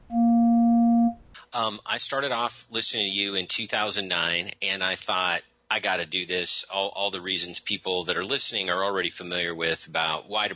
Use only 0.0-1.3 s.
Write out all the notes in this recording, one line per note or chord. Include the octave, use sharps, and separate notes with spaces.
A#3